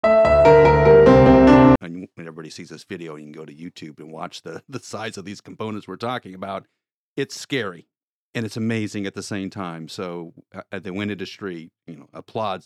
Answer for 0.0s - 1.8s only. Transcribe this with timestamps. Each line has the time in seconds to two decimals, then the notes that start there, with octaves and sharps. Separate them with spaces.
0.03 A3 E5
0.25 D2 E5
0.45 D3 A#4
0.65 D2 A#4
0.85 G3 A#4
1.06 C2 C4
1.26 C3 C4
1.46 C2 D4